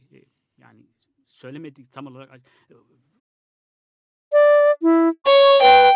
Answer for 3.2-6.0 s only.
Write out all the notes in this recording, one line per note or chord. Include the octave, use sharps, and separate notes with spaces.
D5
E4
C#5 C#6
B4 G5